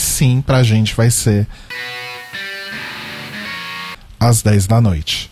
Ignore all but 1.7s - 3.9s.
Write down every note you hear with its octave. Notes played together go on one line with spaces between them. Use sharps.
F#4 B4
G3
D2 B2
G#2
A#4 C#5